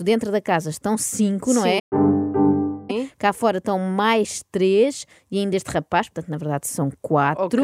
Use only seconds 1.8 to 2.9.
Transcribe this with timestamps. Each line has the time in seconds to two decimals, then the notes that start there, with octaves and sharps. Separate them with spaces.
1.92 G2 D3 G#3 D4 G4
2.34 G2 D3 G#3 D4 G4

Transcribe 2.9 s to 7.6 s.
Sim. Cá fora estão mais três e ainda este rapaz, portanto, na verdade são quatro.